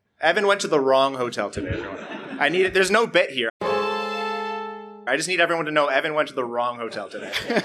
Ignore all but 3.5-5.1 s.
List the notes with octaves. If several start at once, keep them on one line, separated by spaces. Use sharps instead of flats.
G#3 G#4 A4 C5 C#5 F5 A5